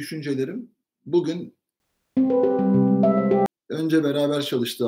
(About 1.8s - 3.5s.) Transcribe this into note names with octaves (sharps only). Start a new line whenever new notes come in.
C4
B4
G4
G3
C3
G#3
E5
C5
G4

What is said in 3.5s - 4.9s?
önce beraber çalıştığı